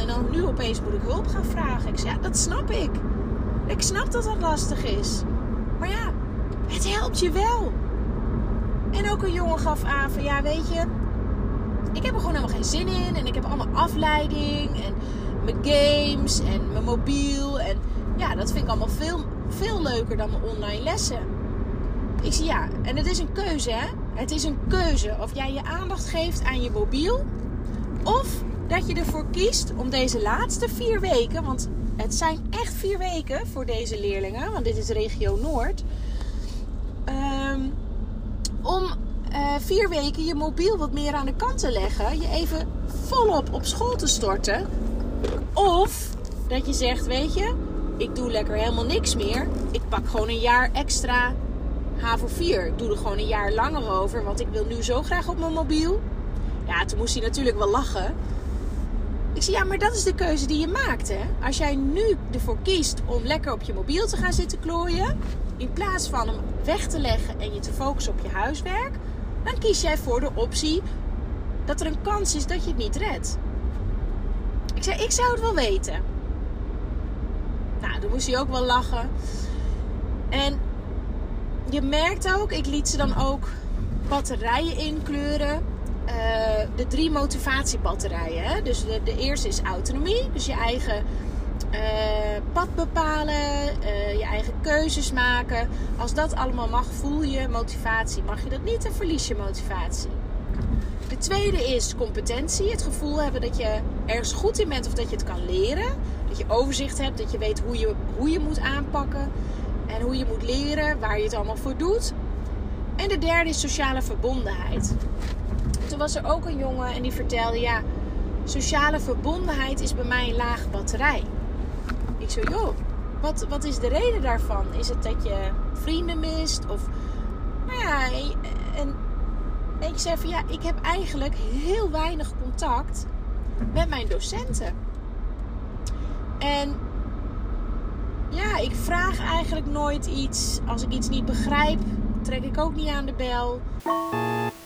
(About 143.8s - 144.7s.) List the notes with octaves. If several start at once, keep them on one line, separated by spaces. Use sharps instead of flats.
E4 E5 C#6
A#2 G#4 A5